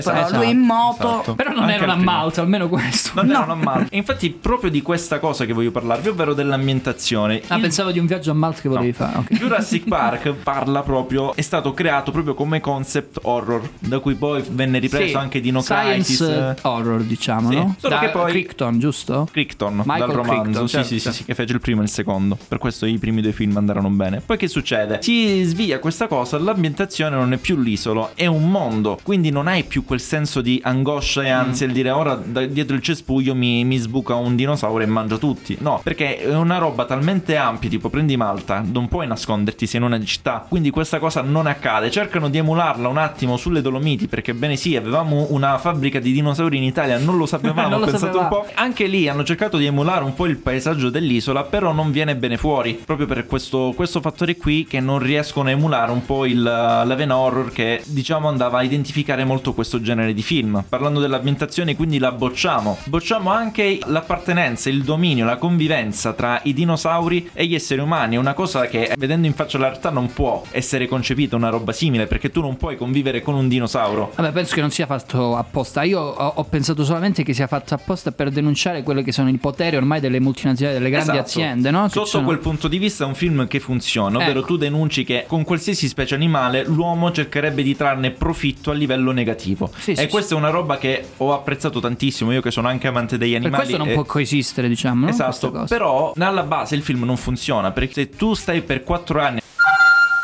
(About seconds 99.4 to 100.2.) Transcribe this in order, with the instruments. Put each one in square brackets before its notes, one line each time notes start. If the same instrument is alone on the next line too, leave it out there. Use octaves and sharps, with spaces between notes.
[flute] F6
G5
F6